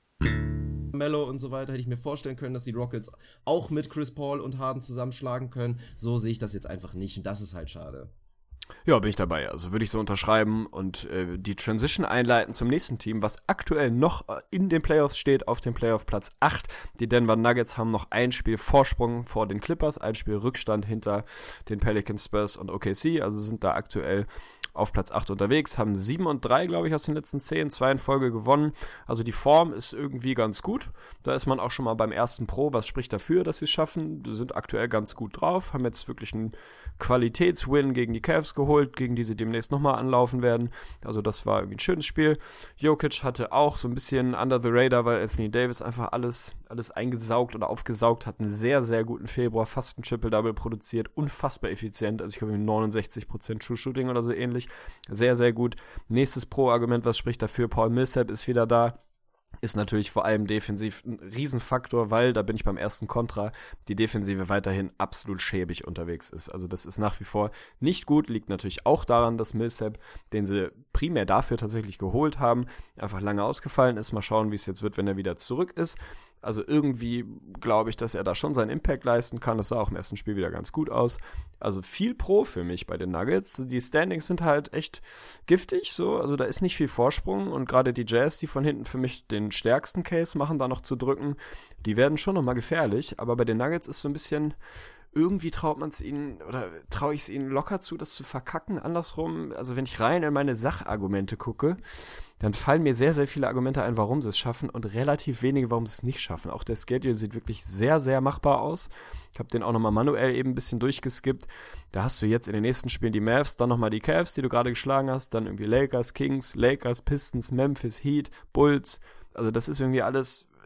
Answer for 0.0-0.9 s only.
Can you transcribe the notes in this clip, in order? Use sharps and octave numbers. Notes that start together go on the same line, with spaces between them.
D2 A2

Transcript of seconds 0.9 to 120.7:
Mellow und so weiter. Hätte ich mir vorstellen können, dass die Rockets auch mit Chris Paul und Harden zusammenschlagen können. So sehe ich das jetzt einfach nicht und das ist halt schade. Ja, bin ich dabei. Also würde ich so unterschreiben und äh, die Transition einleiten zum nächsten Team, was aktuell noch äh, in den Playoffs steht, auf dem Playoff Platz 8. Die Denver Nuggets haben noch ein Spiel Vorsprung vor den Clippers, ein Spiel Rückstand hinter den Pelicans, Spurs und OKC. Also sind da aktuell auf Platz 8 unterwegs, haben 7 und 3, glaube ich, aus den letzten 10, zwei in Folge gewonnen. Also die Form ist irgendwie ganz gut. Da ist man auch schon mal beim ersten Pro. Was spricht dafür, dass sie es schaffen? Sind aktuell ganz gut drauf, haben jetzt wirklich einen Qualitätswin gegen die Cavs geholt, gegen die sie demnächst nochmal anlaufen werden. Also das war irgendwie ein schönes Spiel. Jokic hatte auch so ein bisschen under the radar, weil Anthony Davis einfach alles, alles eingesaugt oder aufgesaugt hat. Einen sehr, sehr guten Februar, fast ein Triple-Double produziert, unfassbar effizient. Also ich glaube 69% True Shooting oder so ähnlich. Sehr, sehr gut. Nächstes Pro-Argument, was spricht dafür? Paul Millsap ist wieder da ist natürlich vor allem defensiv ein Riesenfaktor, weil, da bin ich beim ersten Kontra, die Defensive weiterhin absolut schäbig unterwegs ist. Also das ist nach wie vor nicht gut, liegt natürlich auch daran, dass Millsap, den sie primär dafür tatsächlich geholt haben, einfach lange ausgefallen ist. Mal schauen, wie es jetzt wird, wenn er wieder zurück ist. Also irgendwie glaube ich, dass er da schon seinen Impact leisten kann. Das sah auch im ersten Spiel wieder ganz gut aus. Also viel Pro für mich bei den Nuggets. Die Standings sind halt echt giftig, so. Also da ist nicht viel Vorsprung und gerade die Jazz, die von hinten für mich den stärksten Case machen, da noch zu drücken. Die werden schon nochmal gefährlich, aber bei den Nuggets ist so ein bisschen, irgendwie traut man es ihnen oder traue ich es ihnen locker zu, das zu verkacken. Andersrum, also wenn ich rein in meine Sachargumente gucke, dann fallen mir sehr, sehr viele Argumente ein, warum sie es schaffen und relativ wenige, warum sie es nicht schaffen. Auch der Schedule sieht wirklich sehr, sehr machbar aus. Ich habe den auch nochmal manuell eben ein bisschen durchgeskippt. Da hast du jetzt in den nächsten Spielen die Mavs, dann nochmal die Cavs, die du gerade geschlagen hast, dann irgendwie Lakers, Kings, Lakers, Pistons, Memphis, Heat, Bulls. Also das ist irgendwie alles